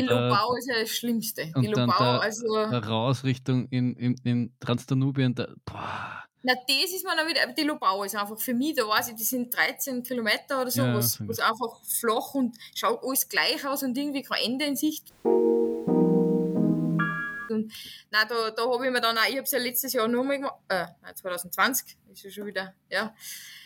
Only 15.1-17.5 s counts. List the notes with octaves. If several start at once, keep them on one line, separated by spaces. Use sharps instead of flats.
A#3 E4 F#4 G#4 A#4
F3 G3 B3 D#4 G4 A#4
E3 G#3 B3 D#4
D6 F6 G#6